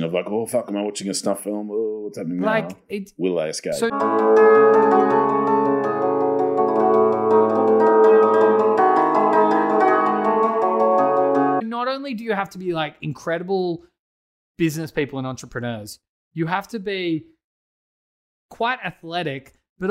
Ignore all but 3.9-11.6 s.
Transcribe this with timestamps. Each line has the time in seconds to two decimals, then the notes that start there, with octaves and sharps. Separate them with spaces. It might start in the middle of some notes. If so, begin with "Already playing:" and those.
Already playing: G#3 C#4
4.00 A2 E4
4.19 A2
4.36 G#3 G#4
4.55 C#3
4.73 G#3 A4
4.82 G#4
4.91 G#3 F#4
5.00 G#4
5.10 C#3 A4
5.29 G#3
5.47 G#3 A4
5.65 C#3
5.84 A2 G#4
6.02 F#3
6.20 F#3
6.39 F#3
6.57 A3 F#4
6.68 E4
6.76 A2 F#4
6.94 A2
7.12 A2
7.31 A2 D#4
7.50 E3
7.55 C4
7.67 A2
7.80 D#4
7.86 A2
8.04 G#3 D#4
8.23 A2
8.34 D#4
8.41 G#3 E4
8.59 G#3
8.77 D#3 F#4
8.96 D#3 E4
9.14 G#3 E4
9.33 G#3 D#4
9.51 D#3 E4
9.69 G#3
9.80 F#4
9.88 G#3 G#4
10.06 G#3
10.24 A3
10.43 A3
10.62 F#3
10.80 F#3
10.98 C#3 G#4
11.17 F#3
11.35 C#3 G#4